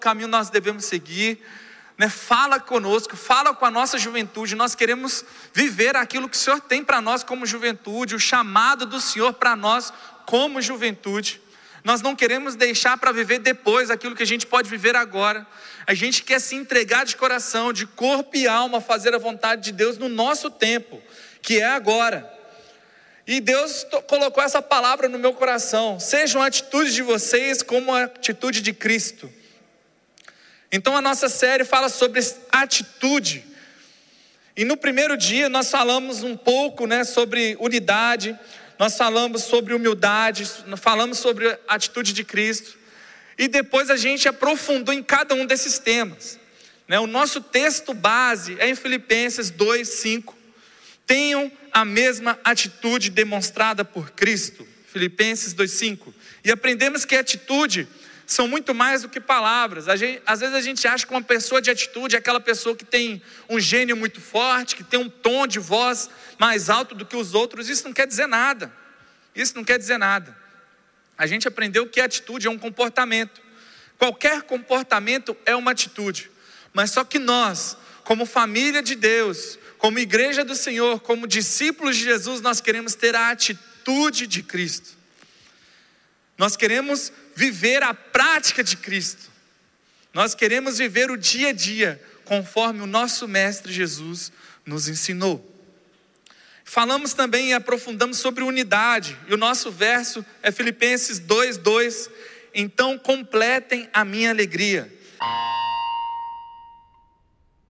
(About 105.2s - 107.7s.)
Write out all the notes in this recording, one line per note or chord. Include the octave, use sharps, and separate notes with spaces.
A#5 C6